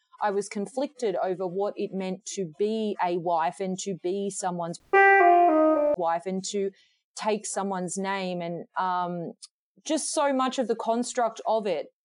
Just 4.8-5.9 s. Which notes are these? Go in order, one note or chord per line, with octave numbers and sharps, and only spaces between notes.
G4
F4
D#4
D4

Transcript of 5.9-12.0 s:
wife and to take someone's name. And, um, just so much of the construct of it